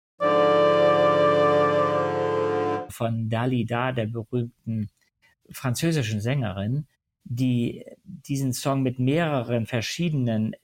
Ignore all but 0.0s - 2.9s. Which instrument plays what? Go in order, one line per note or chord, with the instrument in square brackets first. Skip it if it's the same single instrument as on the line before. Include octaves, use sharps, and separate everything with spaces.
[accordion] G#2 D3 F3 [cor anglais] D5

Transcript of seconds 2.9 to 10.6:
von Dalida, der berühmten französischen Sängerin, die diesen Song mit mehreren verschiedenen